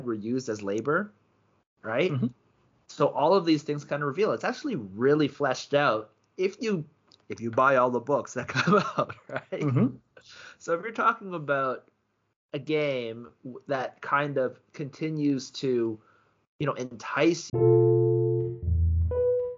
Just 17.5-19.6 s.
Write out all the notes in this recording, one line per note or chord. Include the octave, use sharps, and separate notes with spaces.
B2 F4 A4
E2 A2
B4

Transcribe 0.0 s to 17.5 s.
were used as labor right? Mhm. so all of these things kind of reveal. It's actually really fleshed out if you if you buy all the books that come out right? Mhm. So if you're talking about a game that kind of continues to, you know, entice